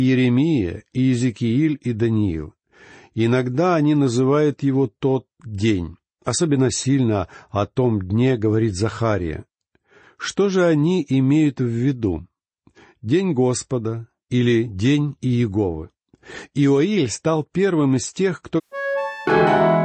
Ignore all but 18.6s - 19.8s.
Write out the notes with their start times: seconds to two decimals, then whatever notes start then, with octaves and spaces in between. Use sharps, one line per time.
18.73 C#5
18.97 A5
19.27 D3 E3 G#3 F#4 G4 G#5
19.47 E2 E4 F#4 F#5 A#5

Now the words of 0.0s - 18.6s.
Иеремия, и Иезекииль, и Даниил. Иногда они называют его «тот день», Особенно сильно о том дне говорит Захария. Что же они имеют в виду? День Господа или День Иеговы? Иоиль стал первым из тех, кто